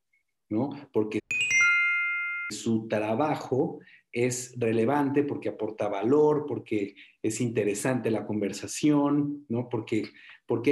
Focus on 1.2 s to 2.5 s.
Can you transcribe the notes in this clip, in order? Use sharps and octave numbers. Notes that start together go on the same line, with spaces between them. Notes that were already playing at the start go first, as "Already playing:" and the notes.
D#7
F7
C7
F6